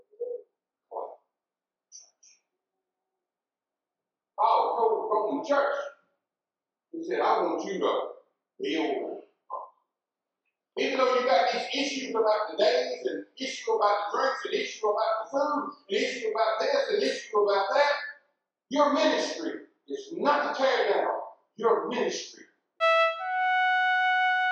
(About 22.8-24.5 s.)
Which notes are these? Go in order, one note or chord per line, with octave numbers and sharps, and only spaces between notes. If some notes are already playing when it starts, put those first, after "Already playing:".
Already playing: E5
F#5